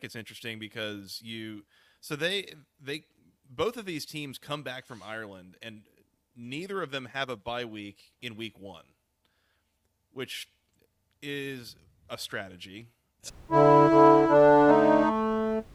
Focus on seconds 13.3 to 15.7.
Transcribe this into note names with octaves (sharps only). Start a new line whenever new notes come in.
D3 E4
D3
D3 D4
A3 D#4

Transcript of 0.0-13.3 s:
it's interesting because you so they they both of these teams come back from Ireland, and neither of them have a bye week in week one, which is a strategy. It's